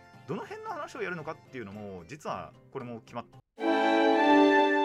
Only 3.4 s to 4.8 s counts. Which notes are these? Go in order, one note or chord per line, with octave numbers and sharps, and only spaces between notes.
A3 C#4 E4 A4 G5
D4 G4 A5